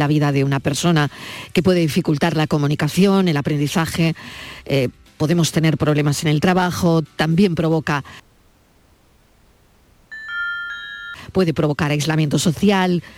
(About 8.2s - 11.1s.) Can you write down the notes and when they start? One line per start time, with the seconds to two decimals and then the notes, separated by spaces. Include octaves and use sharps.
10.12 A6
10.28 F6
10.70 G#6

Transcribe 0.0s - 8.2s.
la vida de una persona, que puede dificultar la comunicación, el aprendizaje, eh, podemos tener problemas en el trabajo, también provoca,